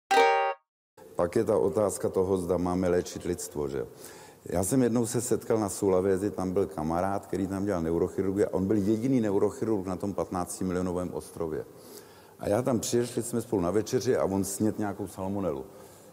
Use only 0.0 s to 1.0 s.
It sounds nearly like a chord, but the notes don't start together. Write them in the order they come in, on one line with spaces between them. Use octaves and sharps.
G4 D#5 A#4 C#5